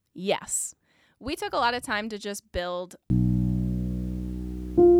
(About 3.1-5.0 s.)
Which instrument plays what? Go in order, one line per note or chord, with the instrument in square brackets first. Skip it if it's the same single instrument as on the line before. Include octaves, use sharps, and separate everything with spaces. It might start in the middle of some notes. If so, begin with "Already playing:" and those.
Already playing: [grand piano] B1 B2
F4